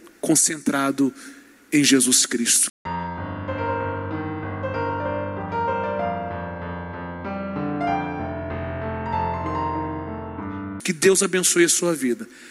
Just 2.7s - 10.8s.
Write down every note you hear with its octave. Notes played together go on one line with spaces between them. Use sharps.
F2 A#5
G1
G1 C5
A#4
C5
G1
D#3
G1
C5
G1 A#4
A#4
D5
G1 C5
F2 G4
A#4
G3 C5
D5
F2 F5
F2
F2
F2
G3
D3
F5
F2 G5
F1
F1
A3
A#5
F2 A5
C6
D#3 C6
A#5
D#3
A3
G2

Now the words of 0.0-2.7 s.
concentrado em Jesus Cristo.